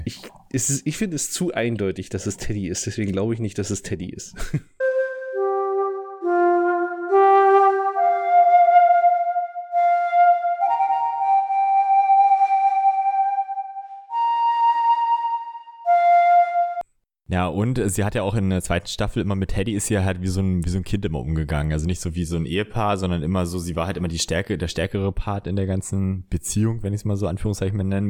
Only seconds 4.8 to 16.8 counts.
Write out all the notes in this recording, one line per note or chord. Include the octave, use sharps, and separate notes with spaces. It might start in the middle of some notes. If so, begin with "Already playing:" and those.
Already playing: C5
G4
F4
G4
F5
F5
G5
A#5
G5
A#5
G5
G5
A#5
F5